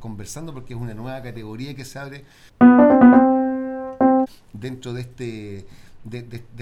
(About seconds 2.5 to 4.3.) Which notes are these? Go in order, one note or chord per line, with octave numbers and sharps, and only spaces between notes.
B3
D4
C4
B3
C4
C4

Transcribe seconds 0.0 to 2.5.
conversando, porque es una nueva categoría que se abre